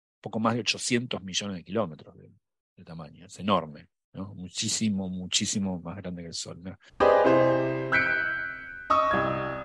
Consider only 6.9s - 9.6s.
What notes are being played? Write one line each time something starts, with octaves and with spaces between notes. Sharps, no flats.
G4 G#4 B4 C5 D5 D#5
C3 E4 C5
E6 F#6 G6 B6 C#7 D7
D#5 C#6 D#6 E6
C2 G#6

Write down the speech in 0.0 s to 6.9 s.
poco más de 800 millones de kilómetros de, tamaño, es enorme. ¿no? Muchísimo, muchísimo más grande que el Sol.